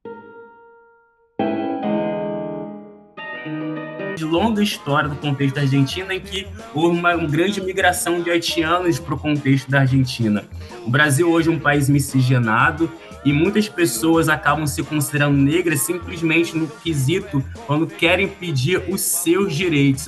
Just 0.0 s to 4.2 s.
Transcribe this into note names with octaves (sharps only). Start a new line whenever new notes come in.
A#4
C#4 E4 B4 C#5 E5 G5
E2 D3 G#3 D#5 F#5
D#5 E5 A5 A#5
B4 F#5 G5
D#3
B4 D5
B4 D#5 A5
G3 A#4 B4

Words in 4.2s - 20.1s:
de longa história do contexto da Argentina, em que houve uma, uma grande migração de haitianos para o contexto da Argentina. O Brasil hoje é um país miscigenado, e muitas pessoas acabam se considerando negras simplesmente no quesito quando querem pedir os seus direitos,